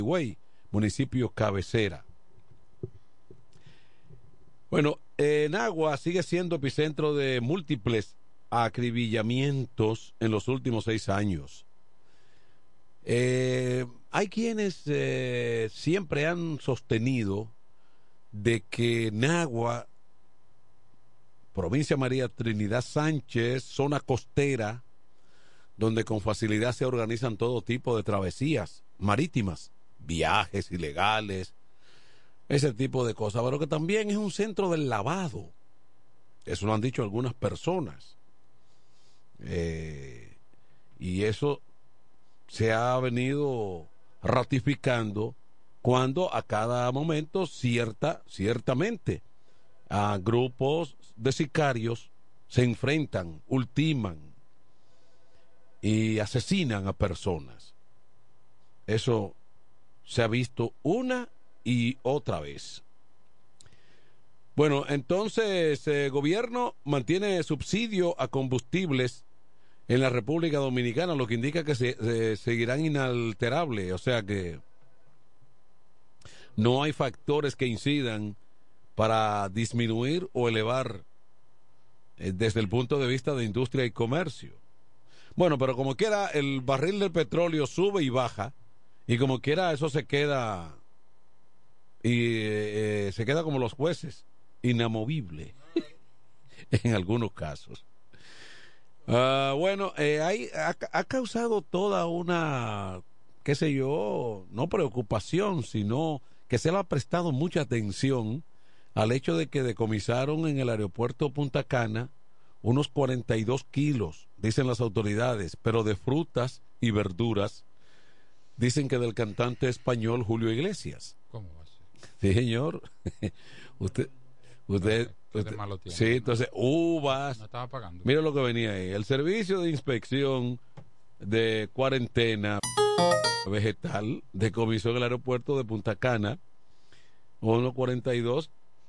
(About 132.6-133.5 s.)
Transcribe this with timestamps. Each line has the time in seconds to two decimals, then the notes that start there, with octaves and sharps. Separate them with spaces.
132.64 B5
132.77 G#4
132.98 F3
133.11 D#5
133.24 A#4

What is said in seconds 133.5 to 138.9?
vegetal decomisó en el aeropuerto de Punta Cana unos 42